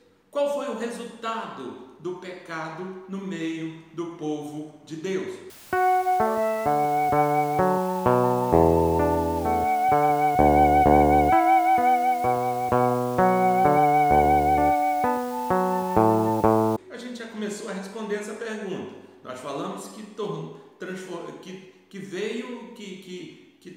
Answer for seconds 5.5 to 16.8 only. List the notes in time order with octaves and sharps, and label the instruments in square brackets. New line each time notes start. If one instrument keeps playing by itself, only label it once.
[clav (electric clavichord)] F#4 [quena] F#5
[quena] F#5
[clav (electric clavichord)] A3
[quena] D5
E5
[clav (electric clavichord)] D3 [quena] F#5
[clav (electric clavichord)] D3
[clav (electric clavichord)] F#3 [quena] A5
[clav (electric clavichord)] B2
E2
D4
[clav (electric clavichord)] A3 [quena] F#5
[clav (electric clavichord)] D3
D2
D2
E4
B3
B2
B2
[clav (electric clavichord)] F#3 [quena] F#5
[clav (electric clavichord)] D3
D2
D4
[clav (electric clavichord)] B3 [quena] A5
[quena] A5
[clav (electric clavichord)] F#3
A2
A2